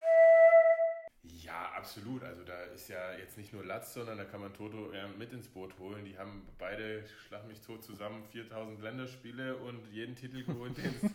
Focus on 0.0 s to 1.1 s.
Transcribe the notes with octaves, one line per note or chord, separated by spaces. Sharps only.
E5